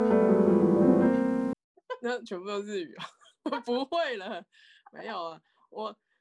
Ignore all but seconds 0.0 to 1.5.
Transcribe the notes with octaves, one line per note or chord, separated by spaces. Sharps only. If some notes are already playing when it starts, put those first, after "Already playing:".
Already playing: A3 B3
G3 A3
G3
F#3 G#3
F3 G3
E3 F#3
F3 G3
C4
B3 C#4
A#3 C4